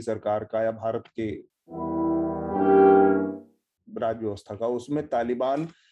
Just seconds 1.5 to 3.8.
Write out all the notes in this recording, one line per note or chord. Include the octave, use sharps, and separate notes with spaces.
E2 D#3 G3 B3 E4
G2 E3 A#3 C#4 G4